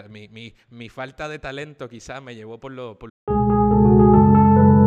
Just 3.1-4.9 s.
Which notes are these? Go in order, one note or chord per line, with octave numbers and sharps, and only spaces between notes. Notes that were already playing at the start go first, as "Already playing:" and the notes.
C#2 B2 G#3 G#4
G#4
C#2 B2 G#3 A4
F#4
G#4
F#2 C#3 G#3 A4
A4
F#2 C#3 G#3 B4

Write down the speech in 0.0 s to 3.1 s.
mi, mi, falta de talento quizás me llevó por, lo, por